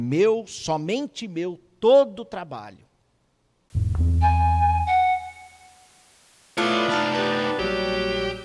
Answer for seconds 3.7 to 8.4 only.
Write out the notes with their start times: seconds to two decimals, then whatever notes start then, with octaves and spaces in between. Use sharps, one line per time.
3.75 E1 G#2
3.98 E2 C4
4.21 G#5
4.86 F#5
6.58 A3 B3 D4 E4 F4 B4 C#5
6.89 A3 D#4 A5 F6
7.14 G4 B4 A5
7.59 A#1 F#3 G3 G4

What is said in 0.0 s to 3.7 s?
meu, somente meu, todo o trabalho.